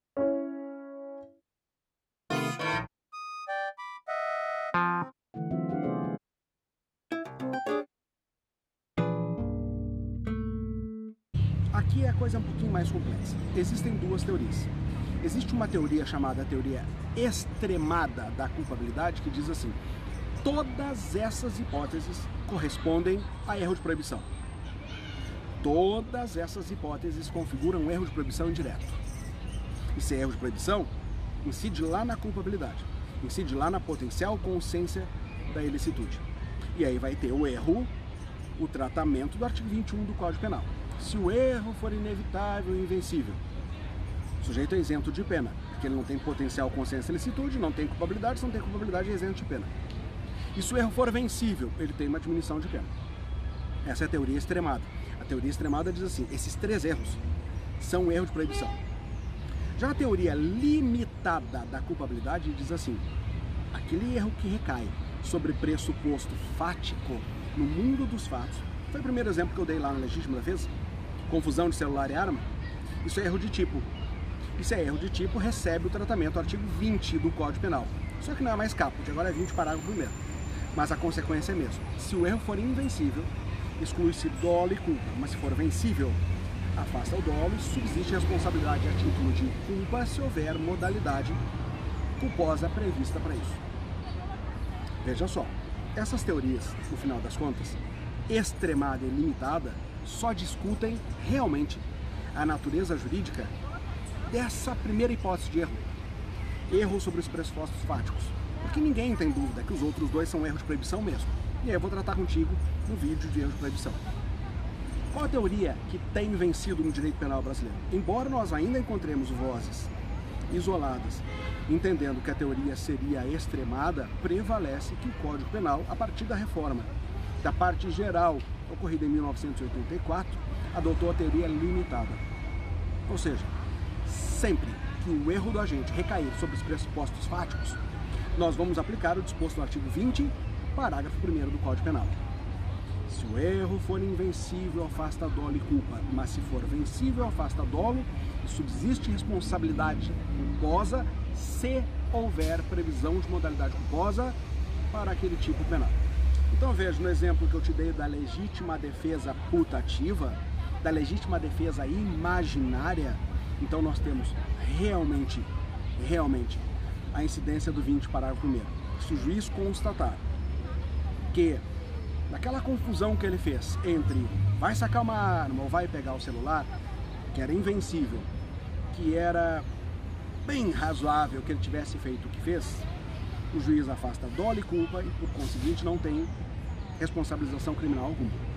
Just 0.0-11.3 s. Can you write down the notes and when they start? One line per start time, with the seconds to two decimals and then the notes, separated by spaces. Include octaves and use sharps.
0.17 C#4 E4 C#5
2.30 C3 D#3 A3 B3 F4
2.59 A2 D#3 B4 C#6
2.73 A#1
3.13 D#6
3.48 D5 G5
3.78 B5 D6
4.08 D#5 E5 F#5
4.74 F3 C4
5.34 D3 E3 A3 E4 F#5
5.51 E3 F#3 C4 F4 E5
5.69 D4 F4 G4 F5 F#5
5.83 C3 A3 B3 G#4 C5 D5
6.03 G3 G#3
7.12 E4
7.25 C2
7.40 C2 C4
7.53 G5
7.66 G3 D4 G#4 C#5
8.98 A#2 E3 F3 D4 G#4 B4
9.38 B1 G2 A#3
10.27 A3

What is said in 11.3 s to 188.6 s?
Aqui é a coisa um pouquinho mais complexa. Existem duas teorias. Existe uma teoria chamada teoria extremada da culpabilidade que diz assim: todas essas hipóteses correspondem a erro de proibição. Todas essas hipóteses configuram um erro de proibição indireto. E se é erro de proibição, incide lá na culpabilidade, incide lá na potencial consciência da ilicitude. E aí vai ter o erro, o tratamento do artigo 21 do Código Penal. Se o erro for inevitável e invencível, o sujeito é isento de pena, porque ele não tem potencial consciência da ilicitude, não tem culpabilidade, se não tem culpabilidade é isento de pena. E se o erro for vencível, ele tem uma diminuição de pena. Essa é a teoria extremada teoria extremada diz assim: esses três erros são um erro de proibição. Já a teoria limitada da culpabilidade diz assim: aquele erro que recai sobre pressuposto fático no mundo dos fatos, foi o primeiro exemplo que eu dei lá na legítima defesa, confusão de celular e arma, isso é erro de tipo. Isso é erro de tipo, recebe o tratamento artigo 20 do Código Penal. Só que não é mais caput, agora é 20 parágrafo primeiro. mas a consequência é a mesma. Se o erro for invencível, exclui-se dolo e culpa, mas se for vencível, afasta o dolo e subsiste responsabilidade a título de culpa se houver modalidade culposa prevista para isso. Veja só, essas teorias, no final das contas, extremada e limitada, só discutem realmente a natureza jurídica dessa primeira hipótese de erro. Erro sobre os pressupostos fáticos. Porque ninguém tem dúvida que os outros dois são erros de proibição mesmo. E aí eu vou tratar contigo no vídeo de erro de proibição. Qual a teoria que tem vencido no direito penal brasileiro? Embora nós ainda encontremos vozes isoladas, entendendo que a teoria seria extremada, prevalece que o Código Penal, a partir da reforma da parte geral ocorrida em 1984, adotou a teoria limitada. Ou seja, sempre que o erro do agente recair sobre os pressupostos fáticos, nós vamos aplicar o disposto no artigo 20, parágrafo 1 do Código Penal. Se o erro for invencível, afasta dolo e culpa, mas se for vencível, afasta dolo e subsiste responsabilidade culposa se houver previsão de modalidade culposa para aquele tipo penal. Então veja, no exemplo que eu te dei da legítima defesa putativa, da legítima defesa imaginária, então nós temos realmente, realmente, a incidência do 20, parágrafo 1. Se o juiz constatar que naquela confusão que ele fez entre vai sacar uma arma ou vai pegar o celular, que era invencível, que era bem razoável que ele tivesse feito o que fez, o juiz afasta dolo e culpa e, por conseguinte, não tem responsabilização criminal alguma.